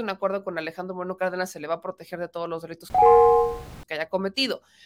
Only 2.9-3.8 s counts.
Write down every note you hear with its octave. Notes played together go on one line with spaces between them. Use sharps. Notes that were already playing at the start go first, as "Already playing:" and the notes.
A#4 F#5 G#5 C6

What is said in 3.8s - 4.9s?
que haya cometido.